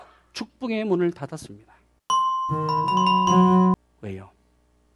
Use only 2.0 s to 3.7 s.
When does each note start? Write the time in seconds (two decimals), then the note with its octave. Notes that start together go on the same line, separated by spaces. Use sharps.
2.10 C6
2.50 D#3
2.69 B5
2.88 F#3 B5
2.97 C6
3.07 B5
3.27 F#3 C6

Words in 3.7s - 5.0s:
왜요?